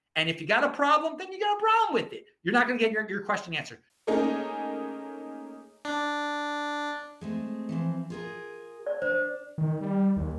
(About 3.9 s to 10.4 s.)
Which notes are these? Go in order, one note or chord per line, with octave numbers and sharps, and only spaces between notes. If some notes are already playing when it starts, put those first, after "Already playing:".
A3 A#3 C#4 D#4 G#4
D4
G#3 A3 C4
E3 F3 C4
F4 G#4 A#4
D5
D4 C5
D#3
G3
D#2